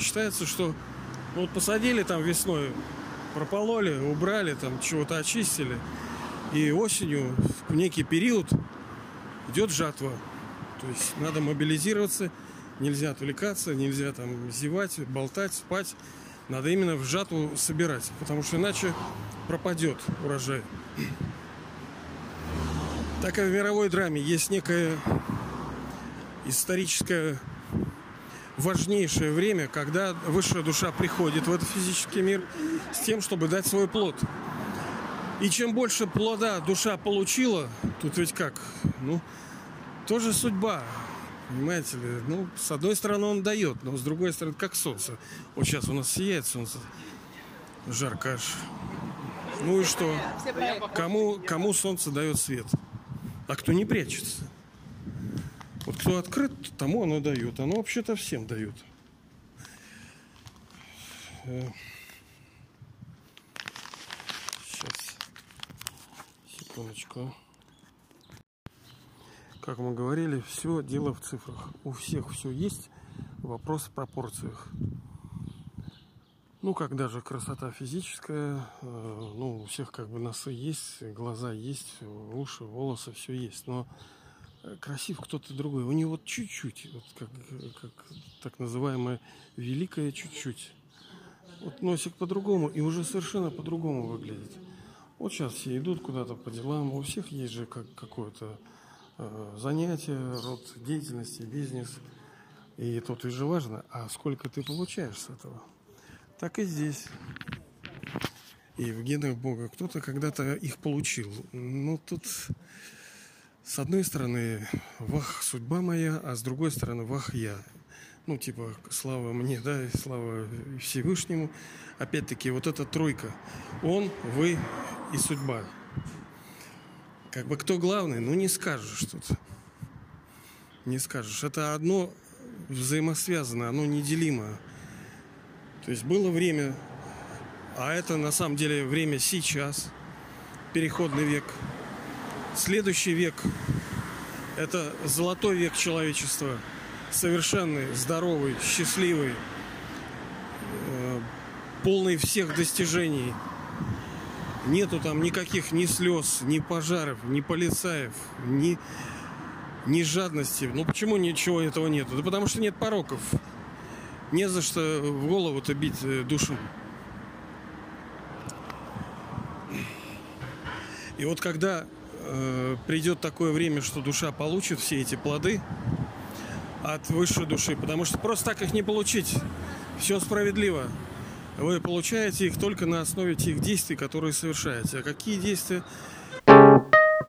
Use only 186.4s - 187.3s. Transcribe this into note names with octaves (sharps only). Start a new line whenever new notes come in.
C#3 G#3 C#4 G4 A4
D#5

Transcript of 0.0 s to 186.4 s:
Считается, что ну, вот посадили там весной, пропололи, убрали, там чего-то очистили. И осенью в некий период идет жатва. То есть надо мобилизироваться нельзя отвлекаться, нельзя там зевать, болтать, спать. Надо именно в жатву собирать, потому что иначе пропадет урожай. Так и в мировой драме есть некое историческое важнейшее время, когда высшая душа приходит в этот физический мир с тем, чтобы дать свой плод. И чем больше плода душа получила, тут ведь как, ну, тоже судьба. Понимаете ли? Ну, с одной стороны он дает, но с другой стороны, как солнце. Вот сейчас у нас сияет солнце. Жарко аж. Ну и что? Кому, кому солнце дает свет? А кто не прячется? Кто открыт, тому оно дает. Оно вообще-то всем дает. Сейчас. Секундочку. Как мы говорили, все дело в цифрах. У всех все есть. Вопрос в пропорциях. Ну, как даже красота физическая, э, ну, у всех как бы носы есть, глаза есть, уши, волосы, все есть. Но э, красив кто-то другой. У него вот чуть-чуть, вот как, как так называемое великое чуть-чуть. Вот носик по-другому и уже совершенно по-другому выглядит. Вот сейчас все идут куда-то по делам, у всех есть же как, какое-то э, занятие, род деятельности, бизнес. И тут и же важно, а сколько ты получаешь с этого так и здесь. И в генах Бога кто-то когда-то их получил. Ну, тут с одной стороны, вах, судьба моя, а с другой стороны, вах, я. Ну, типа, слава мне, да, и слава Всевышнему. Опять-таки, вот эта тройка. Он, вы и судьба. Как бы кто главный, ну не скажешь тут. Не скажешь. Это одно взаимосвязано, оно неделимо. То есть было время, а это на самом деле время сейчас, переходный век. Следующий век– это золотой век человечества, совершенный, здоровый, счастливый, э, полный всех достижений. Нету там никаких ни слез, ни пожаров, ни полицаев, ни, ни жадности. Ну почему ничего этого нету? Да потому что нет пороков не за что в голову-то бить э, душу. И вот когда э, придет такое время, что душа получит все эти плоды от высшей души, потому что просто так их не получить. Все справедливо. Вы получаете их только на основе тех действий, которые совершаете. А какие действия?